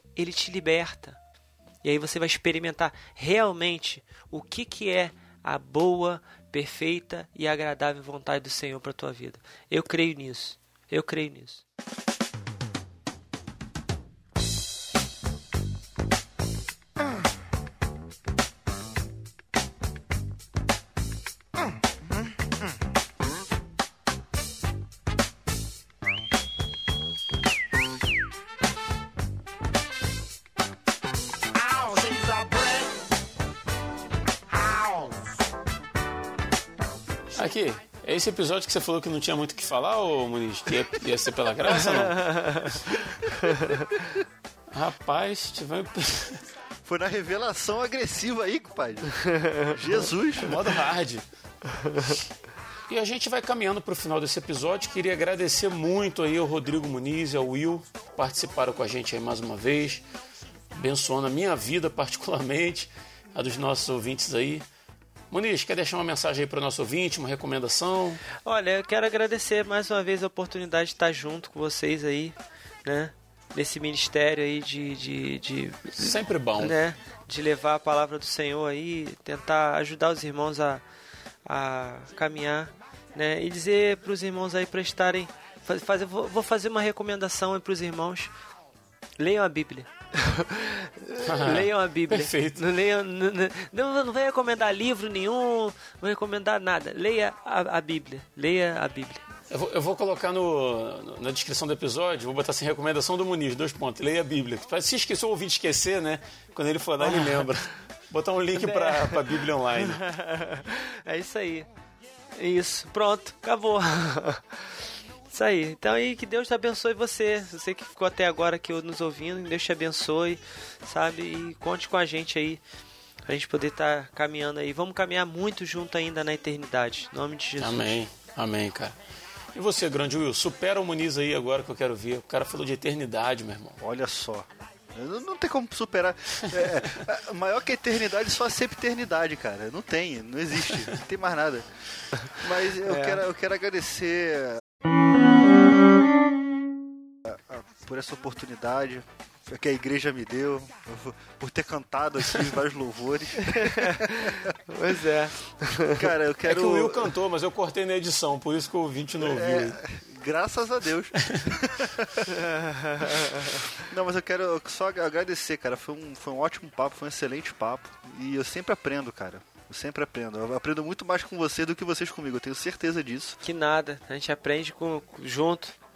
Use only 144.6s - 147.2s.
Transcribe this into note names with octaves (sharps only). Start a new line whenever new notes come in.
E3 C#4
B3
G3
G3
D4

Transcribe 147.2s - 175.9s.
a, a, por essa oportunidade que a igreja me deu, por ter cantado aqui vários louvores. pois é. Cara, eu quero. É que o Will cantou, mas eu cortei na edição, por isso que o ouvinte não ouviu. É, graças a Deus. não, mas eu quero só agradecer, cara. Foi um, foi um ótimo papo, foi um excelente papo. E eu sempre aprendo, cara. Eu sempre aprendo. Eu aprendo muito mais com você do que vocês comigo, eu tenho certeza disso. Que nada, a gente aprende com, junto.